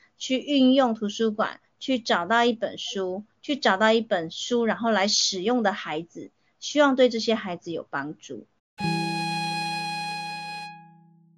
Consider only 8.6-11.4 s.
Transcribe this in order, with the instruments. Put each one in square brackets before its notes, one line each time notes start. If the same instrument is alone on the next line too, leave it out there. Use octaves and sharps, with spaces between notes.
[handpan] E3 G3 [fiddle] G#5